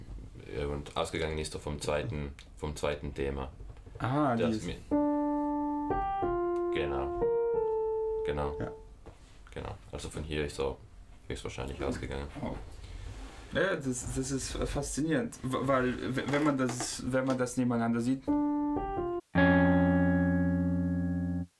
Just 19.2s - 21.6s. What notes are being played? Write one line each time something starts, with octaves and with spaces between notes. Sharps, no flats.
F2 C#4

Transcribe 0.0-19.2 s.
äh, und ausgegangen ist er vom zweiten, vom zweiten Thema. Ah, Das ist, mit, genau. Genau. Ja. Genau. Also von hier ist er höchstwahrscheinlich ausgegangen. Oh. Ja, das, das ist faszinierend, weil wenn man das, wenn man das nebeneinander sieht.